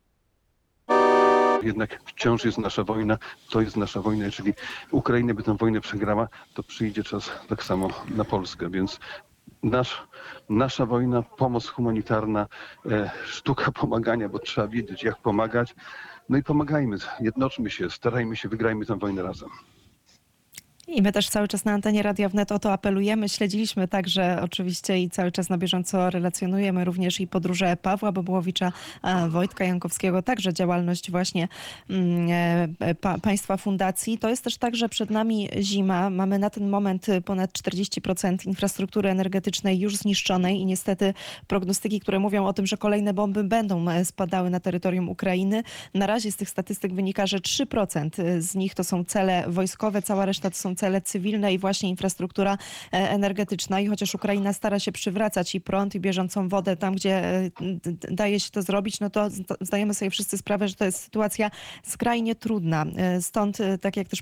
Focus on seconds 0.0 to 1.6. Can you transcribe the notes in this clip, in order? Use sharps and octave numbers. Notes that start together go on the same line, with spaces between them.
B3 D#4 F#4 G4 D5